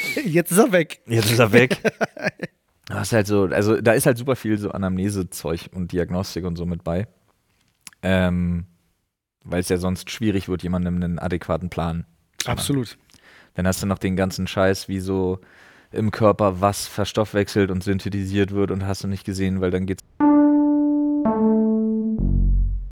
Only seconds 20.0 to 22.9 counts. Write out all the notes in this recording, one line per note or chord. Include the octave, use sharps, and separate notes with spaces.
D4
A3
F#1